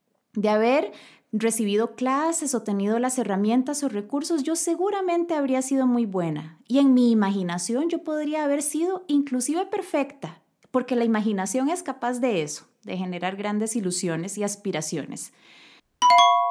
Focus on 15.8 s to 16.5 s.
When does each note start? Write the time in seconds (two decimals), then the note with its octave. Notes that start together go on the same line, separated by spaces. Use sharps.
16.02 B5
16.10 F5
16.18 C#6